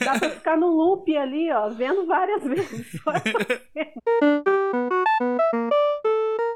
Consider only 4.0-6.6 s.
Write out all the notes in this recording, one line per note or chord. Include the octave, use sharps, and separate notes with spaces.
A#4
D4
G4
B3
F#4
A5
B3
E5
A#3
D5
A4
A#4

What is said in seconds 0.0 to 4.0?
Dá pra ficar no loop ali, ó, vendo várias vezes.